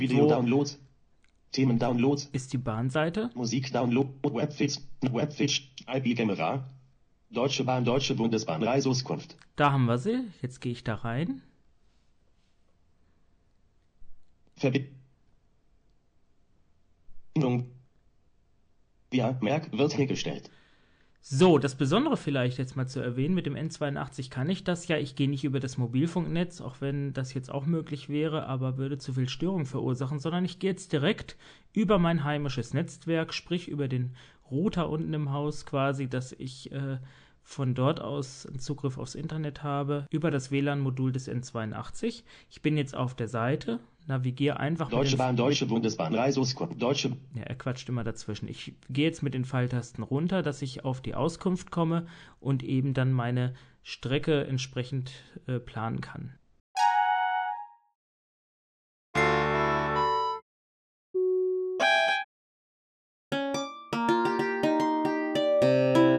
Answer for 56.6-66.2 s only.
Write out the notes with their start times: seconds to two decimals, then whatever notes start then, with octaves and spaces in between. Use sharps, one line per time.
56.77 F#5 G#5 A#5
59.15 D2 G3 F4 F#4 A4 C7
59.53 E4
59.96 B5
61.14 F#4
61.80 E5 G5 G#5
63.32 C#4
63.54 D6
63.93 A#3
64.09 F4
64.25 G4
64.39 G4
64.63 D#4
64.80 C6
65.05 G4
65.35 D5
65.62 C3
65.95 E4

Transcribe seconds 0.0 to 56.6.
Video irgendwo Downloads. Themen Downloads. ist die Bahnseite. Musik Download. Webfits. Webfits. IP Kamera. Deutsche Bahn. Deutsche Bundesbahn. Reiseauskunft. Da haben wir sie. Jetzt gehe ich da rein. Verbindung. Ja, Merk wird hergestellt. So, das Besondere vielleicht jetzt mal zu erwähnen, mit dem N82 kann ich das ja. Ich gehe nicht über das Mobilfunknetz, auch wenn das jetzt auch möglich wäre, aber würde zu viel Störung verursachen, sondern ich gehe jetzt direkt über mein heimisches Netzwerk, sprich über den Router unten im Haus quasi, dass ich äh, von dort aus Zugriff aufs Internet habe, über das WLAN-Modul des N82. Ich bin jetzt auf der Seite, navigiere einfach Deutsche Bahn. Deutsche Bundesbahn. Reiseauskunft. Deutsche. ja, er quatscht immer dazwischen. Ich gehe jetzt mit den Pfeiltasten runter, dass ich auf die Auskunft komme und eben dann meine Strecke entsprechend äh, planen kann.